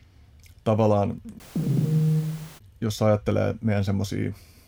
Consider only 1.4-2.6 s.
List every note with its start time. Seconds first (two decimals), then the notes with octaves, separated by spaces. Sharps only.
1.56 D#3
1.66 C3
1.77 D#3